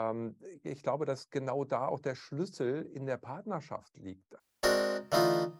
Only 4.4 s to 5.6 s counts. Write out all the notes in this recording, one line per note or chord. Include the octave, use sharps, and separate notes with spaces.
G#3 C4 D4 F#4 A#4
D3 E3 A3 D#4 F4